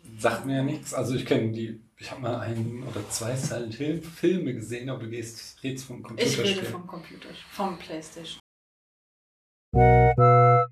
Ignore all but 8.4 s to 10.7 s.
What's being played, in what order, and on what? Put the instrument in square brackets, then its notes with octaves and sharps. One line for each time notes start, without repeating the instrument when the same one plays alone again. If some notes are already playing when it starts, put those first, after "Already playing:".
[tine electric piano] B1 B2 [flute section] A#4 D#5 F#5
[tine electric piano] B2 [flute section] B4 F5 E6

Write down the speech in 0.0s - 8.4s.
Sagt mir ja nichts. Also ich kenne die, ich habe mal einen oder zwei Silent Hill Filme gesehen, aber du gehst, redest vom Ich Computerspiel. rede vom Computer, vom Playstation.